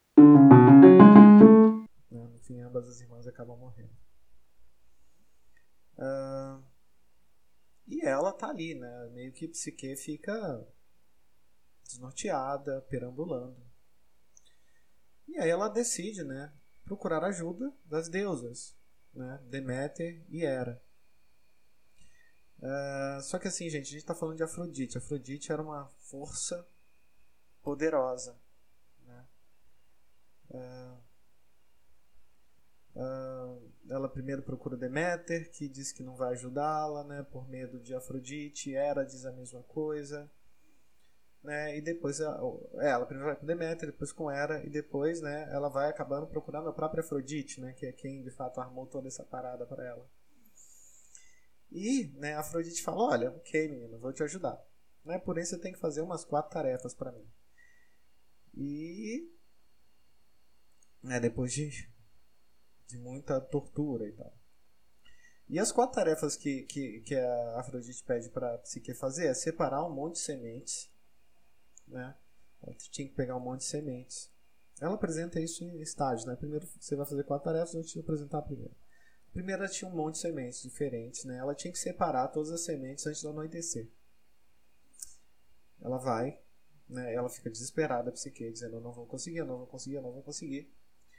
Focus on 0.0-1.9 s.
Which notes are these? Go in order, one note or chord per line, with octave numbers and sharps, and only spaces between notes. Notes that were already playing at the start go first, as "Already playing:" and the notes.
D3
C#3
B2
C#3
F#3
G#3
G#3
A3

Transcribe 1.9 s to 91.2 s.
Né? No fim, ambas as irmãs acabam morrendo. Uh, e ela tá ali, né? Meio que Psique fica desnorteada, perambulando. E aí ela decide, né, procurar ajuda das deusas, né, Deméter e Hera. Uh, só que assim, gente, a gente está falando de Afrodite. Afrodite era uma força poderosa. Né? Uh, uh, ela primeiro procura Deméter, que diz que não vai ajudá-la, né, por medo de Afrodite. Hera diz a mesma coisa né? E depois ela, é, primeiro vai com Deméter, depois com Hera e depois, né, ela vai acabando procurando a própria Afrodite, né, que é quem de fato armou toda essa parada para ela. E, né, a Afrodite fala: "Olha, OK, menino, vou te ajudar. Né? Porém você tem que fazer umas quatro tarefas para mim." E né, depois de de muita tortura e tal. E as quatro tarefas que, que, que a Afrodite pede para Psique fazer é separar um monte de sementes né? Ela tinha que pegar um monte de sementes. Ela apresenta isso em estágios, né? Primeiro você vai fazer quatro tarefas, eu te apresentar a primeira. A primeira ela tinha um monte de sementes diferentes, né? Ela tinha que separar todas as sementes antes do anoitecer. Ela vai, né? Ela fica desesperada, psique, dizendo: Eu não vou conseguir, eu não vou conseguir, eu não vou conseguir.